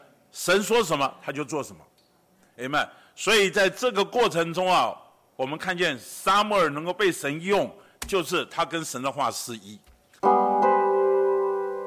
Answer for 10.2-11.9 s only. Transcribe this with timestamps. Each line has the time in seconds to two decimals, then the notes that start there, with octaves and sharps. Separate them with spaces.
10.23 G3 G#3 B3 G#4
10.62 G4 B4 C5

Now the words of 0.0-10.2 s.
神说什么他就做什么。哎们，所以在这个过程中啊，我们看见沙摩尔能够被神用。就是他跟神的话是一。